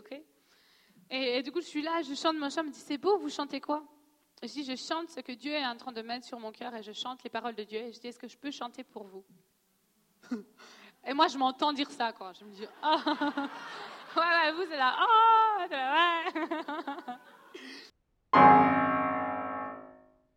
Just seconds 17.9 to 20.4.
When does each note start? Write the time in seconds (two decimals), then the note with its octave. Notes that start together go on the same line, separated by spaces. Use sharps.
18.33 G#1 F#2 G#4 C6